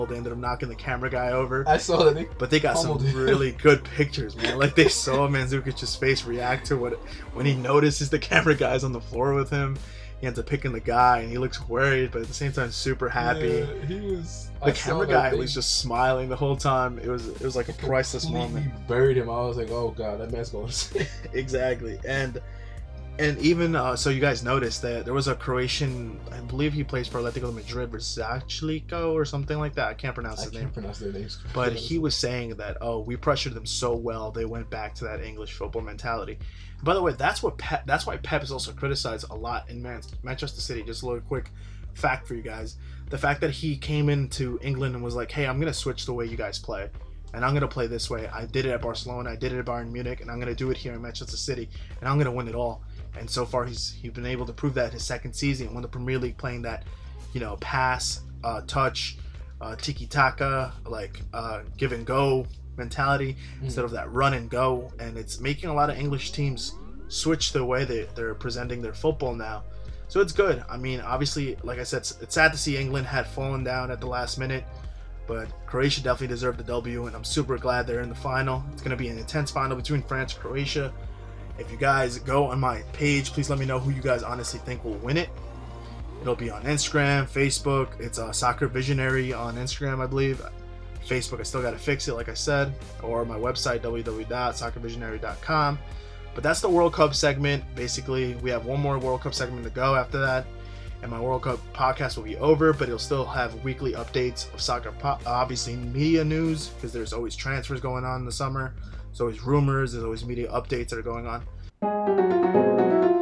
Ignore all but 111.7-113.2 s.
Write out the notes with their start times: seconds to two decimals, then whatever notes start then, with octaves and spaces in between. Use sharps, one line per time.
111.82 G#3 G#4
112.07 G3 G4
112.18 F#3 F#4
112.31 F4
112.43 F#3 F#4
112.54 B2 G#3 C4 G#4
112.78 F#3 F#4
112.90 E4
113.02 F4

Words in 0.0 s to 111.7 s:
They ended up knocking the camera guy over. I saw that. They, But they got some him. really good pictures, man. Like they saw Mandzukic's face react to what when he notices the camera guy's on the floor with him. He ends up picking the guy, and he looks worried, but at the same time super happy. Yeah, he was. The I camera guy they was just smiling the whole time. It was it was like a priceless moment. Buried him. I was like, oh god, that man's going. to exactly and and even uh, so you guys noticed that there was a croatian i believe he plays for atletico madrid or Zachliko or something like that i can't pronounce I his can't name pronounce their names. but he was saying that oh we pressured them so well they went back to that english football mentality by the way that's what pep that's why pep is also criticized a lot in Man- manchester city just a little quick fact for you guys the fact that he came into england and was like hey i'm gonna switch the way you guys play and I'm gonna play this way. I did it at Barcelona, I did it at Bayern Munich, and I'm gonna do it here in Manchester City, and I'm gonna win it all. And so far, he's he's been able to prove that his second season, won the Premier League, playing that, you know, pass, uh, touch, uh, tiki taka, like uh, give and go mentality instead of that run and go, and it's making a lot of English teams switch the way they they're presenting their football now. So it's good. I mean, obviously, like I said, it's, it's sad to see England had fallen down at the last minute but Croatia definitely deserved the W, and I'm super glad they're in the final. It's going to be an intense final between France and Croatia. If you guys go on my page, please let me know who you guys honestly think will win it. It'll be on Instagram, Facebook. It's uh, Soccer Visionary on Instagram, I believe. Facebook, I still got to fix it, like I said, or my website, www.soccervisionary.com. But that's the World Cup segment. Basically, we have one more World Cup segment to go after that and my World Cup podcast will be over, but it'll still have weekly updates of soccer, po- obviously media news because there's always transfers going on in the summer. There's always rumors. There's always media updates that are going on.